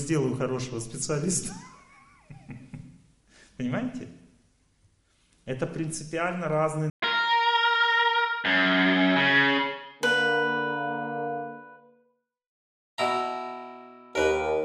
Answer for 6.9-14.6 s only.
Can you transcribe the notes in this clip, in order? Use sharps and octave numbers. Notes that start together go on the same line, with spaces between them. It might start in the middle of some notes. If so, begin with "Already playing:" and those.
A#4
F#2
C#3
D3 A#3 B4
B2 E4 A#5
D#2 A#4 B4